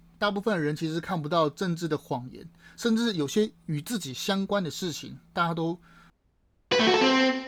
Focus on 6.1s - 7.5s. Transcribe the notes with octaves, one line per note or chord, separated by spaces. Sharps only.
B4
A3
F#4
A4
C4